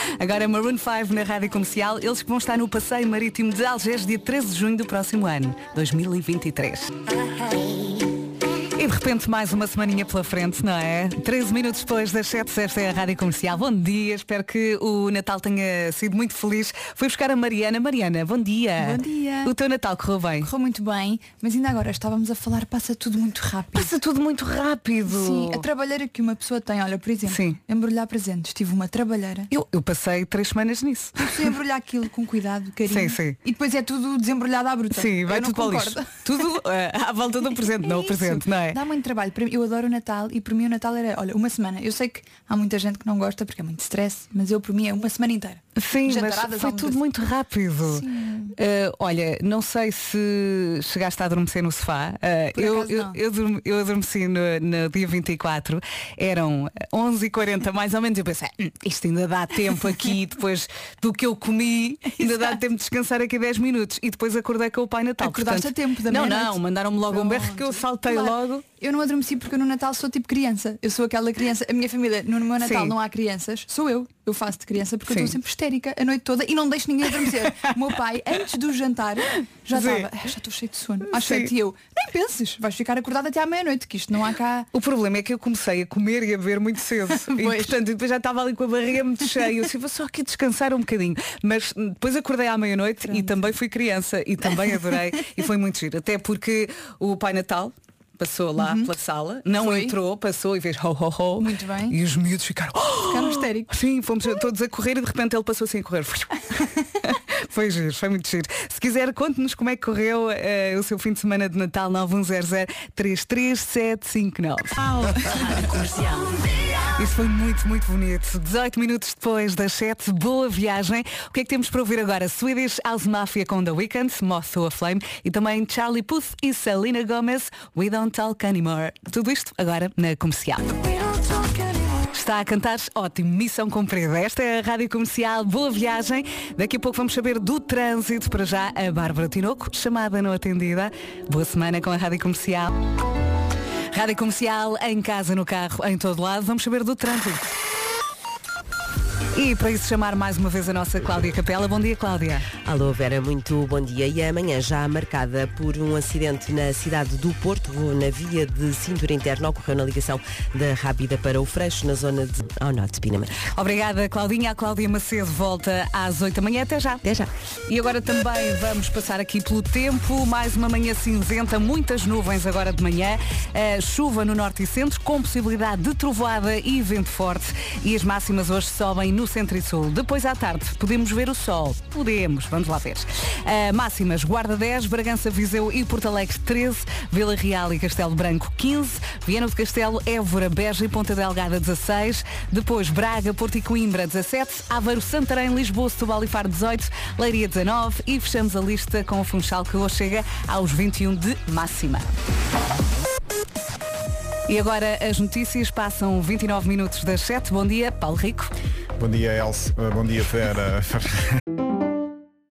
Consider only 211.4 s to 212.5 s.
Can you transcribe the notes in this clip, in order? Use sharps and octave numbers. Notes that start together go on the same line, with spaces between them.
E3
C4
G3
D4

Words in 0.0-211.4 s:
Agora Maroon 5 na Rádio Comercial, eles que vão estar no Passeio Marítimo de Algés dia 13 de junho do próximo ano, 2023. E de repente mais uma semaninha pela frente, não é? 13 minutos depois das 7, esta é a Rádio Comercial. Bom dia, espero que o Natal tenha sido muito feliz. Fui buscar a Mariana. Mariana, bom dia. Bom dia. O teu Natal correu bem? Correu muito bem, mas ainda agora estávamos a falar, passa tudo muito rápido. Passa tudo muito rápido. Sim, a trabalheira que uma pessoa tem, olha, por exemplo, Sim. embrulhar presentes. Tive uma trabalheira. Eu, eu passei três semanas nisso. Preciso embrulhar aquilo com cuidado, carinho. Sim, sim. E depois é tudo desembrulhado à bruta. Sim, vai Eu tudo para o lixo. Tudo eh, à volta do presente, não o presente, não é? Dá muito trabalho. Para Eu adoro o Natal e por mim o Natal era, olha, uma semana. Eu sei que há muita gente que não gosta porque é muito stress, mas eu por mim é uma semana inteira. Sim, mas foi tudo muito rápido. Eh, olha, não sei se chegaste a adormecer no sofá. Por eu, eu, eu, eu adormeci no, no dia 24, eram 11h40 mais ou menos. Eu pensei, "Hum, isto ainda dá tempo aqui, depois do que eu comi, ainda dá tempo de descansar aqui 10 minutos. E depois acordei com o Pai Natal. Acordaste Portanto, a tempo da Não, não, mandaram-me logo um berro que eu Pronto. saltei Claro. logo. Eu não adormeci porque eu no Natal sou tipo criança. Eu sou aquela criança. A minha família, no meu Natal Sim. não há crianças, sou eu. Eu faço de criança porque eu Sim. estou sempre histérica a noite toda e não deixo ninguém adormecer. o meu pai, antes do jantar, já estava, "Ah, já estou cheio de sono. Às sete e eu, nem penses, vais ficar acordada até à meia-noite, que isto não há cá. O problema é que eu comecei a comer e a beber muito cedo. e, portanto, depois já estava ali com a barriga muito cheia. Eu disse, vou só aqui descansar um bocadinho. Mas hum, depois acordei à meia-noite e também fui criança e também adorei. e foi muito giro. Até porque o Pai Natal passou lá pela sala, não Foi. entrou, passou e fez ho ho ho. Muito bem. E os miúdos ficaram. "Oh!" Ficaram histéricos. Sim, fomos todos a correr e de repente ele passou assim a correr. foi giro, foi muito giro. Se quiser, conte-nos como é que correu eh, o seu fim de semana de Natal 9100 33759. Isso foi muito, muito bonito. 18 minutos depois das 7, boa viagem. O que é que temos para ouvir agora? Swedish House Mafia com The Weeknd, Moth to a Flame e também Charlie Puth e Selena Gomez, We Don't Talk Anymore. Tudo isto agora na comercial. Está a cantar, ótimo, missão cumprida. Esta é a Rádio Comercial, boa viagem. Daqui a pouco vamos saber do trânsito. Para já, a Bárbara Tinoco, chamada não atendida. Boa semana com a Rádio Comercial. Rádio Comercial, em casa, no carro, em todo lado. Vamos saber do trânsito. E para isso chamar mais uma vez a nossa Cláudia Capela. Bom dia, Cláudia. Alô Vera, muito bom dia. E amanhã já marcada por um acidente na cidade do Porto, na via de cintura interna, ocorreu na ligação da Rápida para o Freixo, na zona de ao norte de Pinamar. Obrigada, Claudinha. A Cláudia Macedo volta às 8 da manhã. Até já. Até já. E agora também vamos passar aqui pelo tempo. Mais uma manhã cinzenta, muitas nuvens agora de manhã. Uh, chuva no norte e centro, com possibilidade de trovoada e vento forte. E as máximas hoje sobem no centro e sul. Depois à tarde podemos ver o sol. Podemos, vamos lá ver. Uh, máximas, Guarda 10, Bragança, Viseu e Porto Alegre 13, Vila Real e Castelo Branco 15, Viana do Castelo, Évora, Beja e Ponta Delgada 16, depois Braga, Porto e Coimbra 17, Aveiro, Santarém, Lisboa, Setúbal e Faro 18, Leiria 19 e fechamos a lista com o Funchal que hoje chega aos 21 de máxima. E agora as notícias passam 29 minutos das 7. Bom dia, Paulo Rico. Bom dia, Elsa. Bom dia, Vera.